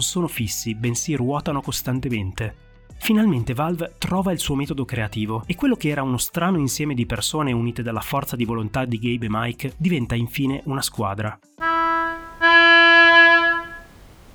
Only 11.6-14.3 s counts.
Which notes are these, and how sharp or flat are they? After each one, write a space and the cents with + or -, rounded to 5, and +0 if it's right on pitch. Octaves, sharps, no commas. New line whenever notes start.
E4 +0
E4 +35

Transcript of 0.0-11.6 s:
sono fissi, bensì ruotano costantemente. Finalmente Valve trova il suo metodo creativo e quello che era uno strano insieme di persone unite dalla forza di volontà di Gabe e Mike diventa infine una squadra.